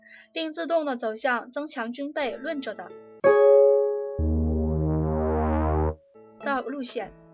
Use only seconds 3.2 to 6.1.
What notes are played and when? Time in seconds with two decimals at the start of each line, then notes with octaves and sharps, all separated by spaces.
3.24 G#4 C#5
4.19 D#2